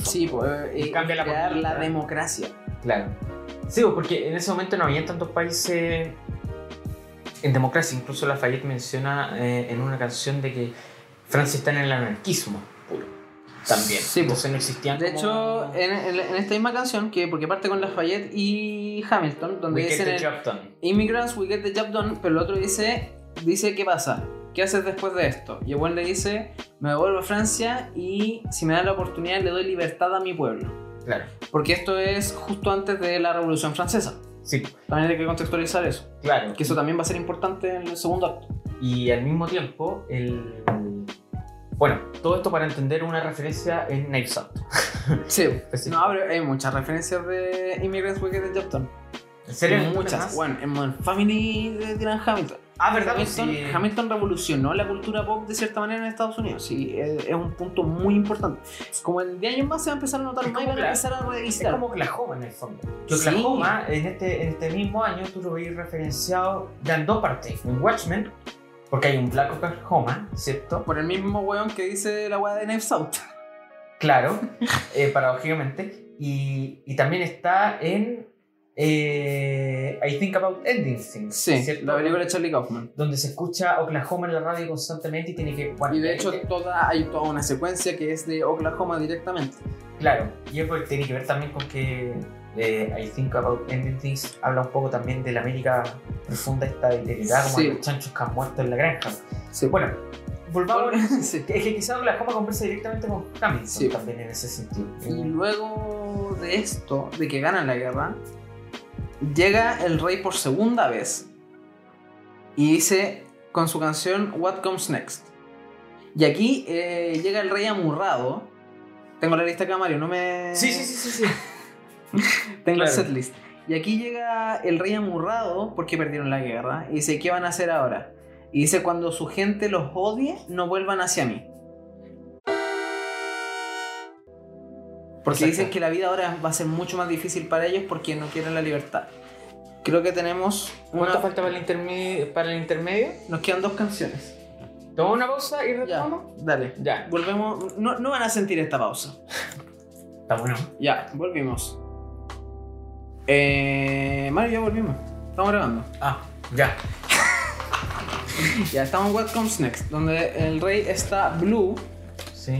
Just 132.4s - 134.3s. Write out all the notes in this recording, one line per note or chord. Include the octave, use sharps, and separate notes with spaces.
E4 G4 A#4 F#5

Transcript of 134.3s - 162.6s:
Porque Exacto. dicen que la vida ahora va a ser mucho más difícil para ellos porque no quieren la libertad. Creo que tenemos. ¿Cuánto Una... falta para el, intermedio, para el intermedio? Nos quedan dos canciones. ¿Toma una pausa y retomamos? dale. Ya. Volvemos. No, no van a sentir esta pausa. Está bueno. Ya, volvimos. Eh, Mario, ya volvimos. Estamos grabando. Ah, ya. Ya estamos en What Comes Next, donde el rey está blue Sí.